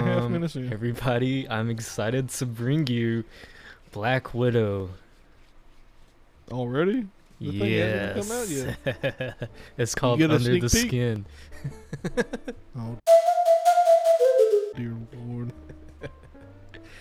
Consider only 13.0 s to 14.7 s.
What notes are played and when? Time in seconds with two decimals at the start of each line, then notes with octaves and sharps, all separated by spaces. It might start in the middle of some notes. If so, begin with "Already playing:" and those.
13.07 E5
13.26 F5
13.46 E5
13.66 F5
13.86 E5
14.05 E5
14.20 B4
14.25 C5
14.38 A4
14.51 G#4